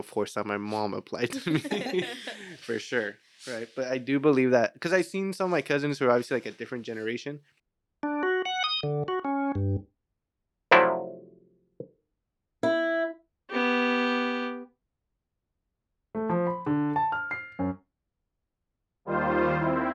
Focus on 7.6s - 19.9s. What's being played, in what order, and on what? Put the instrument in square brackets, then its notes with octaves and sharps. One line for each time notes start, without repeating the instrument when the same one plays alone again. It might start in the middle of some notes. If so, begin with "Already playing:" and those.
[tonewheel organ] D4
F#4
F#5
D#6
D3
F#4
C#4
G2
[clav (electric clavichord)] C3 F3 F#3 A3 D4 E4
[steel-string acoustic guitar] E4
[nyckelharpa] B3 G4
[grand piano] A3
F3
B5
D3
A5
F6
C7
F#2
[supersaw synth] D#2 D#3 G3 F4 C5
C4 E4